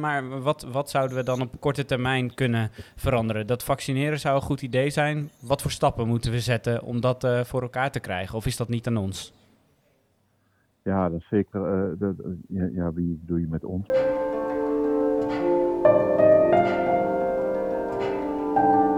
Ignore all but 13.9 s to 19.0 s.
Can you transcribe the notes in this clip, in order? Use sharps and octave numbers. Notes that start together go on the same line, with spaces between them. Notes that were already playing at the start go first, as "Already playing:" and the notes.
Already playing: C4 C5
D3
D3
A3
D3
D3
C4
D3
A3
F3
C3
C3
C3 D5
A3
C3 D#5
F3
C3 F5
C3
D#3 F5
C3
C3
G3
D#3
C3
G3
D3
D3
G3
D3 G5
D4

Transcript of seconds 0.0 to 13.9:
Maar wat, wat zouden we dan op korte termijn kunnen veranderen? Dat vaccineren zou een goed idee zijn. Wat voor stappen moeten we zetten om dat voor elkaar te krijgen? Of is dat niet aan ons? Ja, dat is zeker. eh, dat, ja, wie doe je met ons?